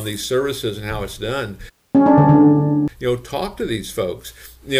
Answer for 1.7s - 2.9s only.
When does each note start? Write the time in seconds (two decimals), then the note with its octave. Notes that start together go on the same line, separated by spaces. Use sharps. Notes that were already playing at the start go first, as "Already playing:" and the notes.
1.95 C#4
2.06 D4
2.18 D3
2.29 D3